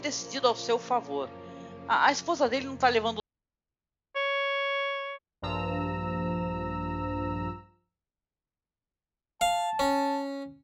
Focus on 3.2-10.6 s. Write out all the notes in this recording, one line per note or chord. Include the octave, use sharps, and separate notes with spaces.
C#5
A#1 G2 F3 A#5 E6
F5 A5
C#4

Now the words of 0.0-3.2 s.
decidido ao seu favor. A, a esposa dele não está levando